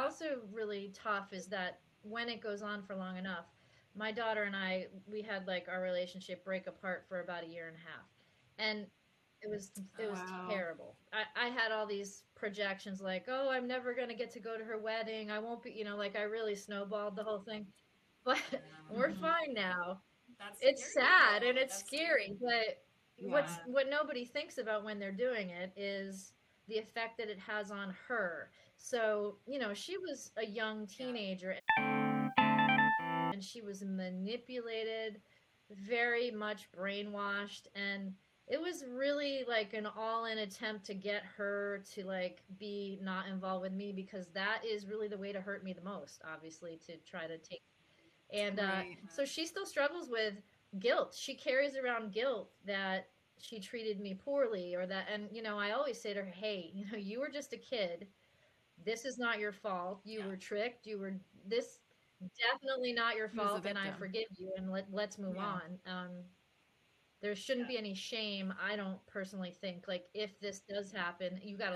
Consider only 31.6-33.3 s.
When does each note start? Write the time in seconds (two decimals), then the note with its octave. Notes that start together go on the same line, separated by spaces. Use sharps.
31.69 A5
31.77 D3 A3 C4 G5
32.38 D3 A3 C4 A5
32.59 A5
32.69 G5
32.78 A5
32.99 E3 C4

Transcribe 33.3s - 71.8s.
and she was manipulated, very much brainwashed and it was really like an all-in attempt to get her to like be not involved with me because that is really the way to hurt me the most obviously to try to take and uh, right. uh, so she still struggles with guilt she carries around guilt that she treated me poorly or that and you know i always say to her hey you know you were just a kid this is not your fault you yeah. were tricked you were this definitely not your fault and i forgive you and let, let's move yeah. on um, there shouldn't yeah. be any shame i don't personally think like if this does happen you got to